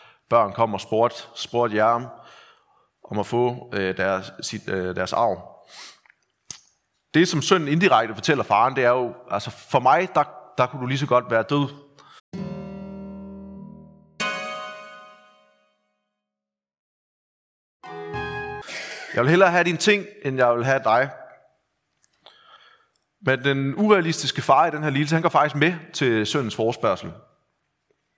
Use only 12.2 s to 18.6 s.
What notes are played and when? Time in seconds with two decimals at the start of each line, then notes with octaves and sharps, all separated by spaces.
12.33 D#2 G3
14.20 C#5 D#5 F#5 C6
17.84 E3 F#4 G#4 B5 C6 D6
18.14 D#2 B2 D#4 G5 G#5 C6 E7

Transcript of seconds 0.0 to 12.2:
børn kom og spurgte, spurgte jer om at få øh, deres, sit, øh, deres arv. Det, som sønnen indirekte fortæller faren, det er jo, altså for mig, der, der kunne du lige så godt være død.